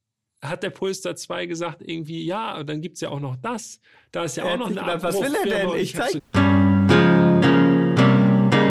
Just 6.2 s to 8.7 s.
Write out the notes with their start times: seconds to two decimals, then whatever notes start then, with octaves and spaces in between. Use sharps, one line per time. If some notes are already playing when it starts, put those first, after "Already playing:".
6.34 G2 G3 C#4
6.89 C#3 F3 G#3 D#4
7.42 C#3 F3 A#3 C#4
7.97 C3 G3 A#3 C#4
8.52 C#3 G3 A#3 D#4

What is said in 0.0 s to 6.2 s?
hat der Polestar 2 gesagt irgendwie, ja, dann gibt's ja auch noch das. Da ist ja auch noch eine Abbruch. Was will er denn? Ich, ich zeig